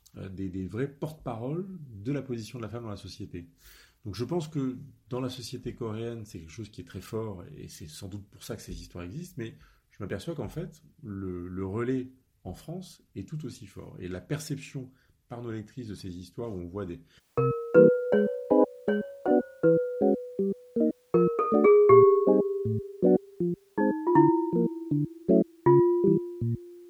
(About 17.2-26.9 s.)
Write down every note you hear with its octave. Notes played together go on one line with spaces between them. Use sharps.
C3 A#4
E3 G3 A#3 B4
G#3 C#5
C4 D#4 G#4 B4
G#3 C#5
B3 D4 F#4 C5
E3 B4
G#3 C#4 F#4
G3
A#3 D#4
F3 A#4
A4
A3 D4 F#4
G#4
A#2 G4
G3 C4 D#4 G#4
A2
F#3 B3 D4 F#4
F3
G#3 C4 D#4
F4
D3 E4
F3 A#3
D3
F#3 A3 C#4 E4
C#3 F4
E3 G3
A#2